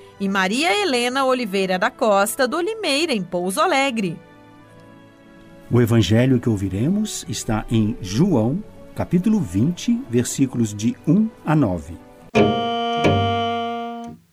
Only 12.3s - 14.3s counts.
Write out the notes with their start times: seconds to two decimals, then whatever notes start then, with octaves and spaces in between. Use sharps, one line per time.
12.35 G#2 C3 A3 A#3
13.04 D2 G2 C#4